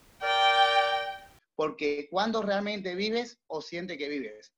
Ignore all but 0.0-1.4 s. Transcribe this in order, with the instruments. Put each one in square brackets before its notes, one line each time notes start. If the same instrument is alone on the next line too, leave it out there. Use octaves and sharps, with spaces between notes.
[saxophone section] A#4 D5 [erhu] G5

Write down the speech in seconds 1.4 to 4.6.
porque ¿cuándo realmente vives o sientes que vives?